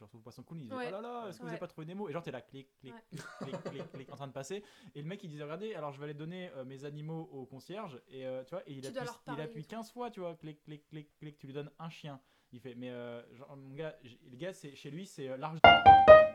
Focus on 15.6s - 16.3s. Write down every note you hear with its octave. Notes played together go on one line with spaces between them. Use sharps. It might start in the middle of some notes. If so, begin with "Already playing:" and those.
F5
G5
D#5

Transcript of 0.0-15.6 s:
Genre, sur le poisson cool, il disait Ouais. Oh là là, est-ce que vous Ouais. avez pas trouvé des mots Et genre, t'es là, clic, clic, Ouais. clic, clic, clic, clic, en train de passer. Et le mec il disait Regardez, alors je vais aller donner euh, mes animaux au concierge. Et euh, tu vois, et il Tu appuie, il appuie et tout. 15 fois, tu vois, clic, clic, clic, clic, tu lui donnes un chien. Il fait, mais euh, genre, mon gars, le gars, c'est, chez lui, c'est euh, l'arche